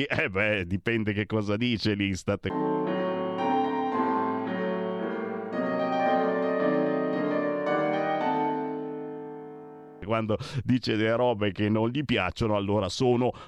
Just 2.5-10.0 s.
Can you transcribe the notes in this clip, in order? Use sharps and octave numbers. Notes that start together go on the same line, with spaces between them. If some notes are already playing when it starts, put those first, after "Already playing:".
Already playing: D#3 F#3 A3 C4 A5 C6
A2 F#3 A3 C4
D3 A3 C4 G5 A#5
G5 A#5
A2 G3 C4 A5 C6
A2 F#3 A3
A2 G3 A#3
C3 F#3 A#3 D#5
D#5
D#5 G5
D#5 G5
D5
A#2 F#3 A3 C4 D#5
D5
D#5
D#3 F#3 A3 C4 D5
D#5
D3 F#3 A#3 D#5
D5
D#3 G3 A#3 D5 F#5
D#5 G5
D#3 A3 C4 F#5 A5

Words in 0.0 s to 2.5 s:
Eh beh, dipende che cosa dice l'Istat.